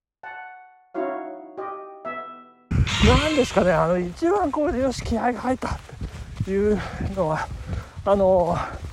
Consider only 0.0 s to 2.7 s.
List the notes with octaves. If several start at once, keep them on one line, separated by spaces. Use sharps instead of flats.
F#5 A5
C#4 D#4 E4 F#4 C#5 F5
G4 D#5
B3 E5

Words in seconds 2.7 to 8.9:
何ですかね。あの一番これでよし気合が入ったっていうのはあの